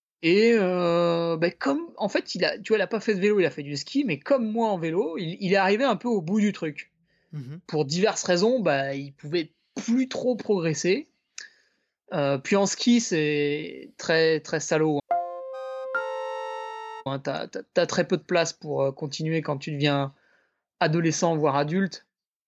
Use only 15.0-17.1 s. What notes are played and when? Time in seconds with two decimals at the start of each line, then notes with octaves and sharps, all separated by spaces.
15.11 F4 C5 F5
15.53 G5 D#6
15.95 A4 A#5 F6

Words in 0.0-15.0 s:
Et euh, ben comme en fait il a, tu vois, il a pas fait de vélo, il a fait du ski, mais comme moi en vélo, il, il est arrivé un peu au bout du truc. Mhm. Pour diverses raisons, bah il pouvait plus trop progresser. Euh, puis en ski, c'est très très salaud.